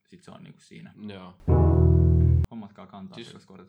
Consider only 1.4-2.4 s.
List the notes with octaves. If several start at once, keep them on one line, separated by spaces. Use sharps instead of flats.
E2 B2 D3 E3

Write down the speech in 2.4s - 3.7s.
Hommatkaa kantaa Siis asiakaskortit.